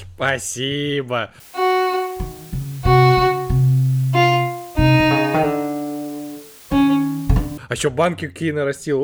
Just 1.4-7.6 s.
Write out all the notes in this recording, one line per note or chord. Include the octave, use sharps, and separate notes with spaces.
F#4
D#3
C#3
C3 F#4
C#3
C3
F4
C3 D#4
C3
C#3
D#3
D3
D#3 C#4
C#3
D3